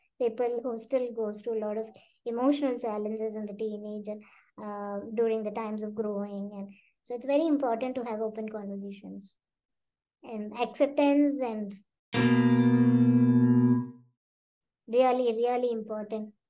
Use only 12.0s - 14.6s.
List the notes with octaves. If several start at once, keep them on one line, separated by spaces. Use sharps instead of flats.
B2 A#3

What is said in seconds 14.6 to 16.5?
really really important.